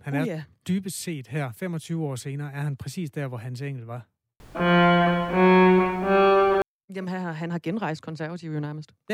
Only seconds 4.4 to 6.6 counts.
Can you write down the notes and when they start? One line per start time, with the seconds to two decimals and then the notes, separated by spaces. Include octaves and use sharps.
4.58 F3
5.31 F#3
6.04 G3